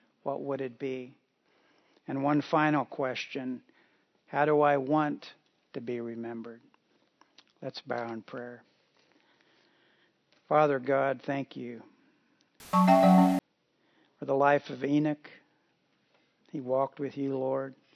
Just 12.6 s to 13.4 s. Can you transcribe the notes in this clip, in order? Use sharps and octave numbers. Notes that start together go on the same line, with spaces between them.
F#3 A5 C#6
C#4 E5 G5
F#3 D5 F#5
C#4